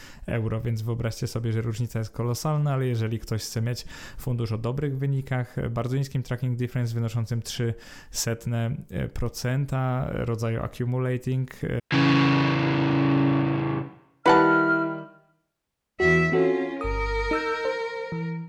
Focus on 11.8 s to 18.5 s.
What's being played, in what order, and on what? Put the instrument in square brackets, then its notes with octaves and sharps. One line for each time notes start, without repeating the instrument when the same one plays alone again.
[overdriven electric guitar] C#3 E3
[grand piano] D#3 G3 [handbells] E4 E5 [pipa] B4 F#5 A5 [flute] F6
[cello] E2 E5 [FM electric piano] F#4
[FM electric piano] C4 F#4 A4 [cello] C#4 F4
[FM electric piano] G1 D#6 [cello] A#4
[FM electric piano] D#4 E6 G6
C5
E3